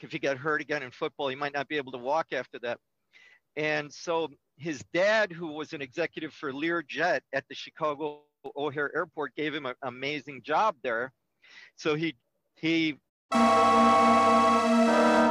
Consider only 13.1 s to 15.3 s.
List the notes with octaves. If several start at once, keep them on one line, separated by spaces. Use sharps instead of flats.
G2 A#3 C4 E5 C#6
G3 B3 D#4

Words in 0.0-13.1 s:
If he got hurt again in football, he might not be able to walk after that. And so his dad, who was an executive for Learjet at the Chicago O'Hare Airport, gave him an amazing job there. So he he